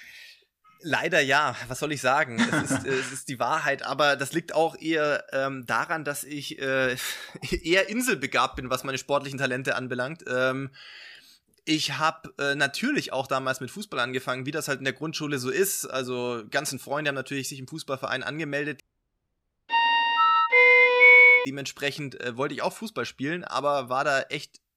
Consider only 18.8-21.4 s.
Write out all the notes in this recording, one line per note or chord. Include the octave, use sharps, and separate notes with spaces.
A#5
E6
B4 C7
C#7